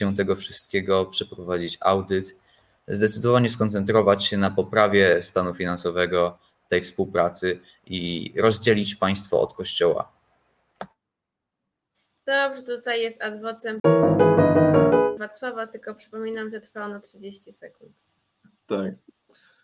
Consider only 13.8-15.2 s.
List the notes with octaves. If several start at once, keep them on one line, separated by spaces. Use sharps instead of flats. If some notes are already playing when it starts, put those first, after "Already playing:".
E3 A#4 C#5
G#1
E3 G#4 B4
G1 B4 D#5
D#3 B4 D#5
A#1 A#4 C#5
G#4 B4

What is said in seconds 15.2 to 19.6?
Wacława, tylko przypominam, że trwa ono 30 sekund. Tak.